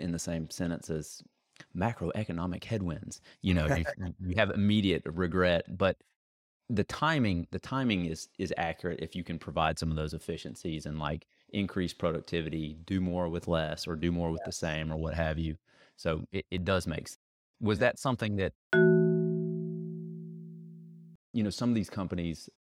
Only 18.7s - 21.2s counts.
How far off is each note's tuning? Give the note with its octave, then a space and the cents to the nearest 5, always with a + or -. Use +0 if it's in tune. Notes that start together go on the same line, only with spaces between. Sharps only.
E3 +0 A3 +10 F#4 +0